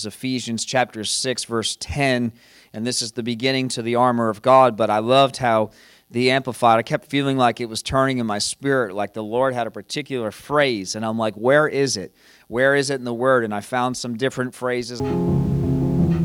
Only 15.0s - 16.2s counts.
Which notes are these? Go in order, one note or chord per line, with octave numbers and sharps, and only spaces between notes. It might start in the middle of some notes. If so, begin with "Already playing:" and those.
Already playing: C3 G#4
F3
C#2
C#2
C3
F3
E2